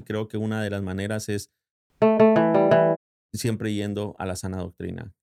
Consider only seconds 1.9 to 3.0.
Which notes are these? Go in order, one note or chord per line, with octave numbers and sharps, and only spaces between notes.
A3
A3
E3
G3
E3